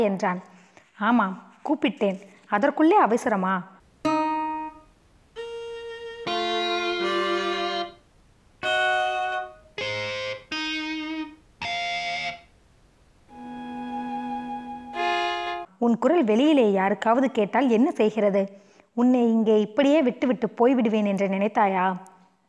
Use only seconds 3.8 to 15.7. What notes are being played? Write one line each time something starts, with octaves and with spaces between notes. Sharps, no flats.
D#4
A#4
A3 F4
G3 D5
F#4 D#5
G#4 C5
D#4
D#2 F5
B3 G#5
F4 G#4